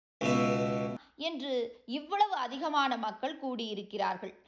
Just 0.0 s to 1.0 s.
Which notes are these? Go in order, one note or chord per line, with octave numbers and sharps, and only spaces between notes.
C#2 B2 E5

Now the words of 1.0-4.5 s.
என்று இவ்வளவு அதிகமான மக்கள் கூடியிருக்கிறார்கள்.